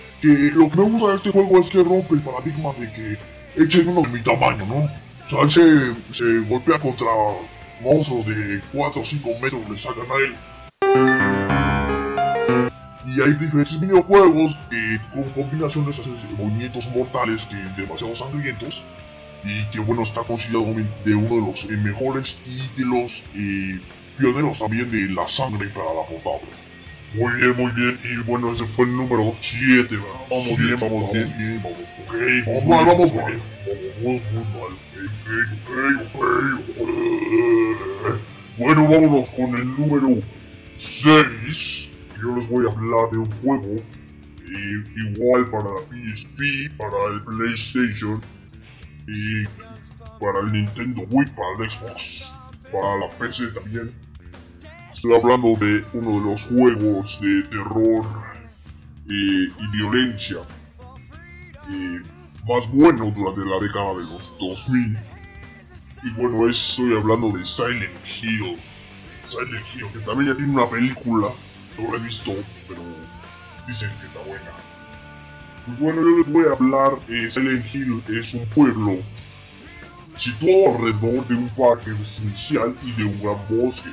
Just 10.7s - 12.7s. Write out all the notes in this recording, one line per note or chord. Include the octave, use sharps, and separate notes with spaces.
G4
C3
A6
G2
C#2
G#4
F5
A#4
B2